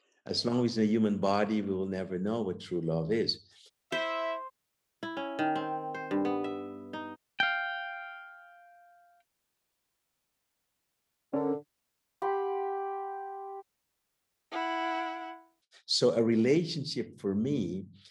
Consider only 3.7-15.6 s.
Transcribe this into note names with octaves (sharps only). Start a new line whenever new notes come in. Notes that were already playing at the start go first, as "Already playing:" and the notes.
E4 C5 E5
E4
C#4
D#3
C4
C5
G2
B3
E5
D#4
F5 G5
D3 C#4 A#4
G4 F#5 B5 C6
E4 F#5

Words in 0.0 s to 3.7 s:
As long as in a human body we will never know what true love is.